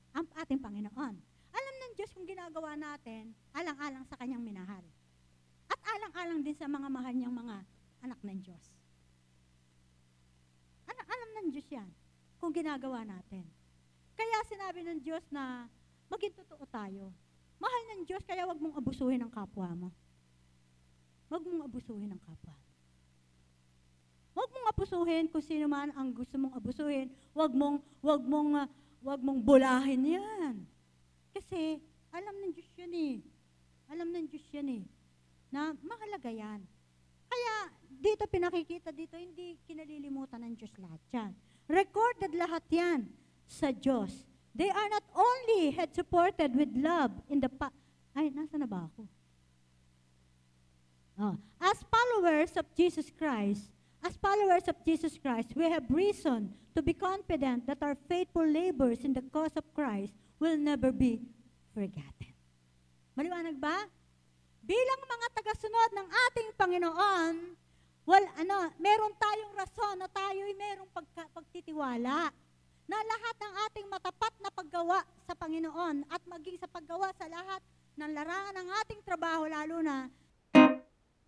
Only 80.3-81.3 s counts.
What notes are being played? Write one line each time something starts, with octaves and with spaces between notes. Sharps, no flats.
C4 D#4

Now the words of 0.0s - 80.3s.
ang ating Panginoon. Alam ng Diyos kung ginagawa natin, alang-alang sa kanyang minahal. At alang-alang din sa mga mahal niyang mga anak ng Diyos. Alam, alam ng Diyos yan, kung ginagawa natin. Kaya sinabi ng Diyos na maging totoo tayo. Mahal ng Diyos, kaya wag mong abusuhin ang kapwa mo. Wag mong abusuhin ang kapwa. Huwag mong abusuhin kung sino man ang gusto mong abusuhin. Huwag mong, huwag mong, ah, huwag mong bulahin yan. Kasi, alam ng Diyos yan eh. Alam ng Diyos yan eh. Na mahalaga yan. Kaya, dito pinakikita dito, hindi kinalilimutan ng Diyos lahat yan. Recorded lahat yan. sa Diyos. They are not only head supported with love in the pa- Ay, nasa na ba ako? Oh. As followers of Jesus Christ, as followers of Jesus Christ, we have reason to be confident that our faithful labors in the cause of Christ will never be forgotten. Maliwanag ba? Bilang mga tagasunod ng ating Panginoon, well, ano, meron tayong rason na tayo'y merong pagka, pagtitiwala na lahat ng ating matapat na paggawa sa Panginoon at maging sa paggawa sa lahat ng larangan ng ating trabaho, lalo na